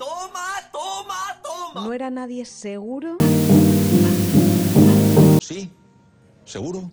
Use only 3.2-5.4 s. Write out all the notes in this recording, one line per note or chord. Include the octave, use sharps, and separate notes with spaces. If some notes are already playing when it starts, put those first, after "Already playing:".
Already playing: G2 D#3 A#3 D#4
G2 D#3 A#3 D#4
G#1 G2 F3
G#1 G2 F3
G#1 G#2 D#3 G3 A#3
D#3 G3 A#3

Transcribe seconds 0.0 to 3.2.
Toma, toma, toma. ¿No era nadie seguro?